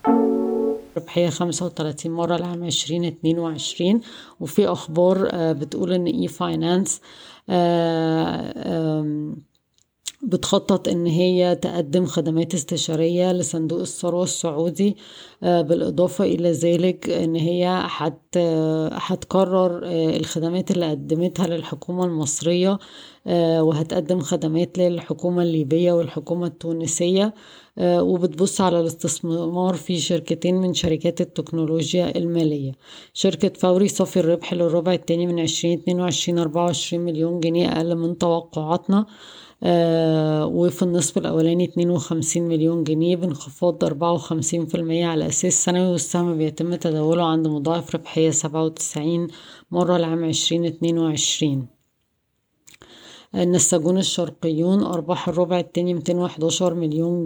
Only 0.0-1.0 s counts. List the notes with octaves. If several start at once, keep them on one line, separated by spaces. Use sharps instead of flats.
A#3 C#4 F#4 A4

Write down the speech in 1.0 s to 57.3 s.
ربحية خمسة وتلاتين مرة لعام عشرين اتنين وعشرين. وفي أخبار بتقول إن إي فاينانس بتخطط إن هي تقدم خدمات استشارية لصندوق الثروة السعودي بالإضافة إلى ذلك إن هي هتكرر الخدمات اللي قدمتها للحكومة المصرية وهتقدم خدمات للحكومة الليبية والحكومة التونسية وبتبص على الاستثمار في شركتين من شركات التكنولوجيا المالية. شركة فوري صافي الربح للربع التاني من عشرين اتنين وعشرين أربعة وعشرين مليون جنيه أقل من توقعاتنا. آه وفي النصف الأولاني اتنين وخمسين مليون جنيه بانخفاض أربعة وخمسين في المية على أساس سنوي والسهم بيتم تداوله عند مضاعف ربحية سبعة وتسعين مرة لعام عشرين اتنين وعشرين. النساجون الشرقيون أرباح الربع التاني ميتين وحداشر مليون